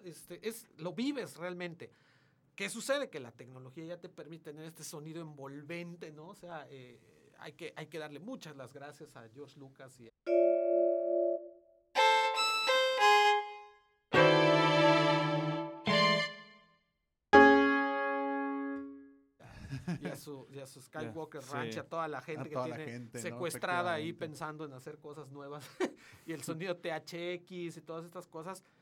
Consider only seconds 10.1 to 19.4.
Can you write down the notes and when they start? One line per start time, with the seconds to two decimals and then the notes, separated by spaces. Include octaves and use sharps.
10.27 F4 C#5 D5 E5
11.95 A4 C5
12.36 E6
12.67 C5
13.00 G#4 C6
14.14 D3 D#3 E4 F#4 A4 B4 C5 D5
15.87 E3 G#3 A3 D5 C6
17.33 C#4 G#4